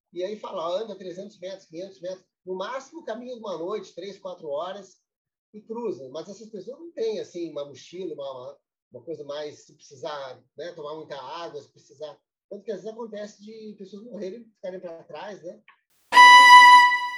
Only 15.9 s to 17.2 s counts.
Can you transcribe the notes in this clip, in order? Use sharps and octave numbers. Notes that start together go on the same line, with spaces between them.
B5